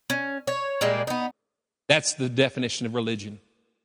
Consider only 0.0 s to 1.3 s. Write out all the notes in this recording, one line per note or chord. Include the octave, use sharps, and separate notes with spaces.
C#4
C#5
A#2 G3 G#3 A#3
B3 D#4